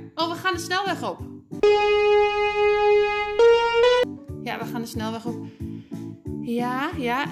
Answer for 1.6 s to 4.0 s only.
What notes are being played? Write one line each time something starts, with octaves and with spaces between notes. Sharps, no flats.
G#4
A#4
B4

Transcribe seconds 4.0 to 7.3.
Ja, we gaan de snelweg op. Ja, ja.